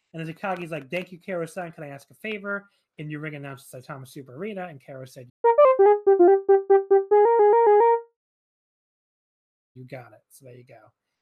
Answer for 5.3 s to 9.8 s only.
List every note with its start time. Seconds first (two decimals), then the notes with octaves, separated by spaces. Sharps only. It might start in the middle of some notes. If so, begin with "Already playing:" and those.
5.44 A#4
5.58 D5
5.65 C5
5.79 G4
5.86 G#4
6.07 G4
6.19 F4
6.28 G4
6.49 G4
6.70 G4
6.91 G4
7.11 G#4
7.25 A#4
7.39 G#4
7.53 A#4
7.67 G#4
7.80 A#4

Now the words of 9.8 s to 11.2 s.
"You got it." So there you go.